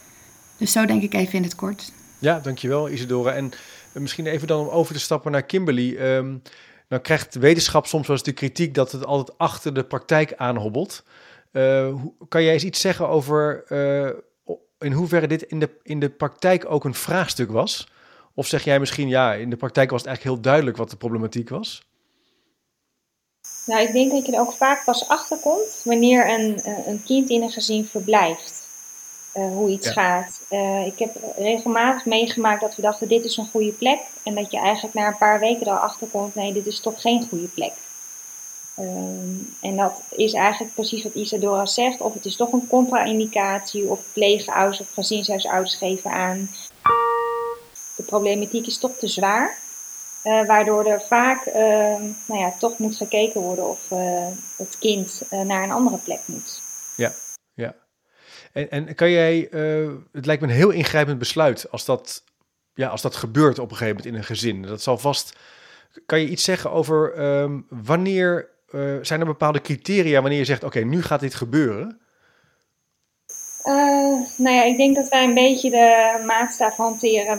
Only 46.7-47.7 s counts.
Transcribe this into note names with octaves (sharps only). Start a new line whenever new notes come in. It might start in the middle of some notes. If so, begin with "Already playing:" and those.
A#4 D6